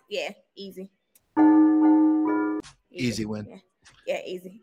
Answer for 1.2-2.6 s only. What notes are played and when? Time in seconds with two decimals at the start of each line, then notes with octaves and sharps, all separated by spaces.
1.37 D#4 G#4 C5 D#5 F#5
1.81 D#4 G#4 C5 D#5 F#5
2.25 F4 G#4 B4 D#5